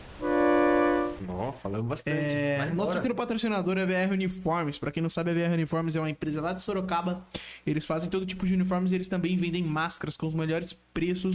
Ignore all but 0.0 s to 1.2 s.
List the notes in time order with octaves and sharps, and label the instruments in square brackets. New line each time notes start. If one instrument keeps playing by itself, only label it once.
[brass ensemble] D4 F4 B4 C#5 D5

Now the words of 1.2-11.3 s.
Ó, falamos bastante. É, nosso terceiro patrocinador é a VR Uniformes. Pra quem não sabe, a VR Uniformes é uma empresa lá de Sorocaba. Eles fazem todo tipo de uniformes e eles também vendem máscaras com os melhores preços